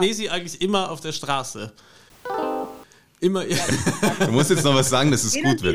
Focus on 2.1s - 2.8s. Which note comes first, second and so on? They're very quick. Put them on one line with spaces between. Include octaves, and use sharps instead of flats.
B4 G4 A4 D#4 C4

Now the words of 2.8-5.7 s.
Immer. Du musst jetzt noch was sagen, dass es Hin gut wird.